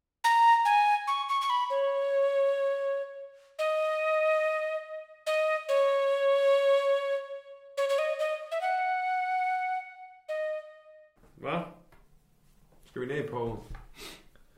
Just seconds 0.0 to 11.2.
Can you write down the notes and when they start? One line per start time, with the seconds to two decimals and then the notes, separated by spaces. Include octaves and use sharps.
0.24 A#5
0.65 G#5
1.07 C#6
1.29 C#6
1.41 C#6
1.50 B5
1.70 C#5
3.59 D#5
5.27 D#5
5.69 C#5
7.77 C#5
7.89 C#5
7.98 D#5
8.19 D#5
8.51 E5
8.61 F#5
10.29 D#5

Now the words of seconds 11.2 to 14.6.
Hvad? Skal vi ned på...